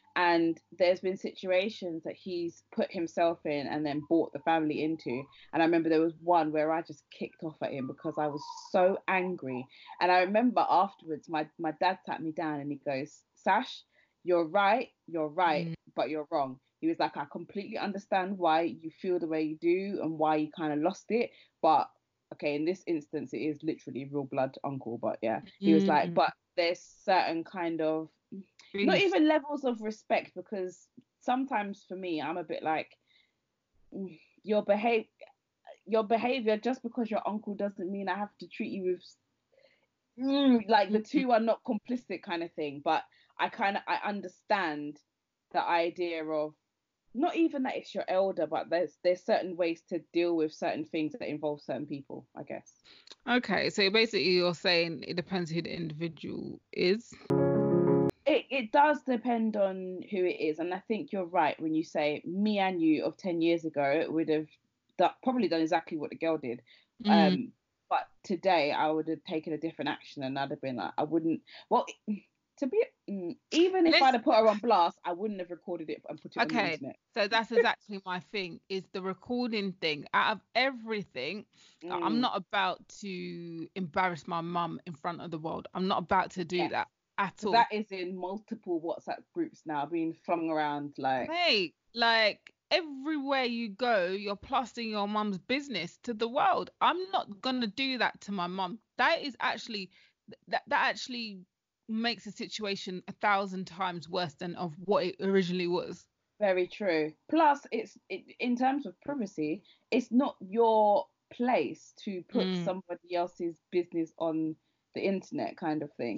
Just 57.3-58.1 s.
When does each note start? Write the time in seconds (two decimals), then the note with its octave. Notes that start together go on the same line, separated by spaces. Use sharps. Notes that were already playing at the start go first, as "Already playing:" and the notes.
Already playing: C#3 F3
57.38 C#4
57.55 G#3
57.71 F3
57.87 C#3